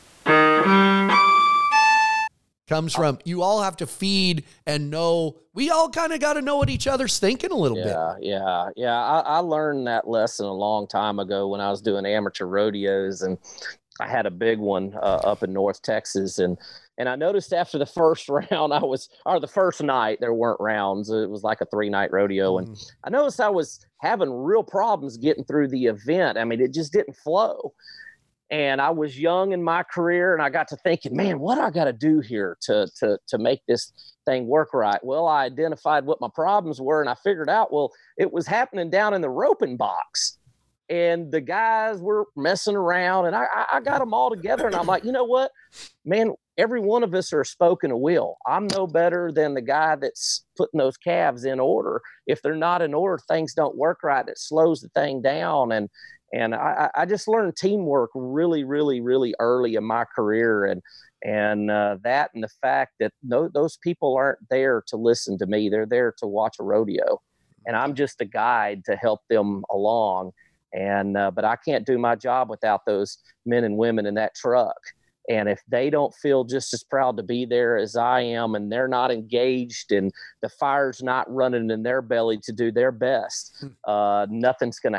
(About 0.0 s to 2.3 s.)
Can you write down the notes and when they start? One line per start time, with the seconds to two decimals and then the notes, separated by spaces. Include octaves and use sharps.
0.25 D#3
0.64 G3
1.11 D6
1.73 A5